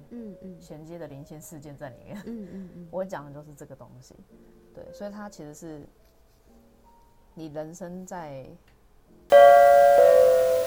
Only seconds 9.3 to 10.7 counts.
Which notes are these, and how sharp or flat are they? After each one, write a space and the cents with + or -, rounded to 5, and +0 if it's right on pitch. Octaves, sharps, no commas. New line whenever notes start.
C#5 +45 F5 +0
C5 -35 E5 +0